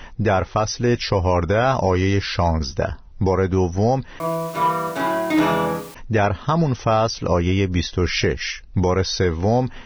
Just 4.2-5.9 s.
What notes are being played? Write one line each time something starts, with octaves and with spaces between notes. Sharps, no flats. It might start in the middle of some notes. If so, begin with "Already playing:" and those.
Already playing: E3
G2 E3 G3 A#3
A2 F#3 A3 C#4
D#4
F2 C#3 E3 G#3 D4